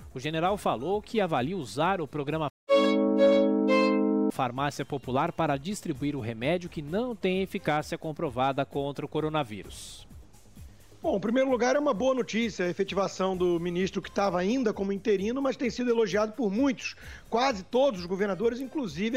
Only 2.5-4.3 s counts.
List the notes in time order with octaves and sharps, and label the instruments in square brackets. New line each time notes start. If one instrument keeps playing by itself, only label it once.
[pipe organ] G#3 C4 D#4 A4 [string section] C#5
[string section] C#5
C5